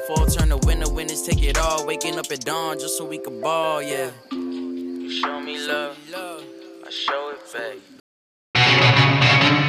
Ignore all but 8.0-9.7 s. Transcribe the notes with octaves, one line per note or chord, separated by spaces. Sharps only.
B2
C#3
B2
C#3
B2
C#3
D3